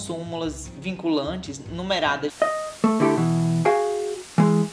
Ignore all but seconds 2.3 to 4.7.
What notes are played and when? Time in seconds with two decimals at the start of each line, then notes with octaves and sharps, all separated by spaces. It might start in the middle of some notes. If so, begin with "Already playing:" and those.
2.42 D#5
2.84 A3
3.00 D3 A3 E4 G4 A4
3.17 B2 E3
3.65 F#4 G#4 F5 G5 G#5
4.38 E3 G#3